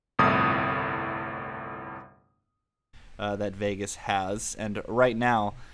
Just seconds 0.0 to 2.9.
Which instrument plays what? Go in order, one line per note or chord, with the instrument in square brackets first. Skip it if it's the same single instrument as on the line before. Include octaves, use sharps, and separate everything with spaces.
[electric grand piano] G1 C2 F2 A2 E4 D#6